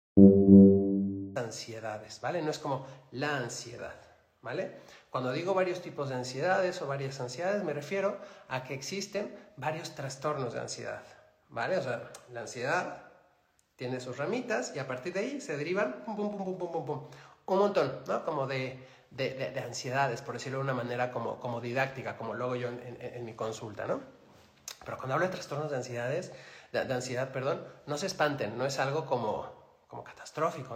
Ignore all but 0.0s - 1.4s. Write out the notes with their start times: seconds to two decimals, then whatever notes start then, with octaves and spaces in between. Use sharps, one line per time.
0.17 G2
0.48 G2